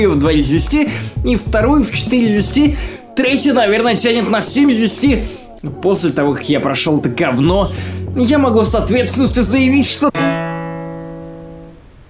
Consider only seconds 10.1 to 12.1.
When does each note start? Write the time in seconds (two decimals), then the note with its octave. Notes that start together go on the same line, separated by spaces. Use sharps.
10.15 E3 C#4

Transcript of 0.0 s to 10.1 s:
ее в 2 из 10. И вторую в 4 из 10. Третью, наверное, тянет на 7 из 10. После того, как я прошел это говно, я могу с ответственностью заявить, что